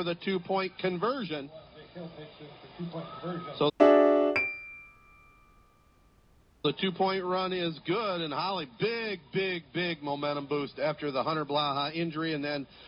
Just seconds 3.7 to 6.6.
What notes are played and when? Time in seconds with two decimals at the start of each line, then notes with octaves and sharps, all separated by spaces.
3.80 D4 F#4 G#4 D5 E5
4.36 D7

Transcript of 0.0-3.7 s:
the two point conversion. So